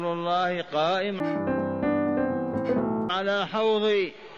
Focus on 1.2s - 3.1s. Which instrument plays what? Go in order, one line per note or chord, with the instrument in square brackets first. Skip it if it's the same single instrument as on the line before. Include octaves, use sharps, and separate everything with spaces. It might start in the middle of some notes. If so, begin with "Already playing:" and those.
Already playing: [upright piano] E3 [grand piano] D4
[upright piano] G2
[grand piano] C4
[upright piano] G2
[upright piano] B3 [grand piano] D4
[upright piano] B3
[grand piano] C4
[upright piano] E3
[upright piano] A2 [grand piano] C4
[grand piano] B3
[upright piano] B1 [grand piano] A3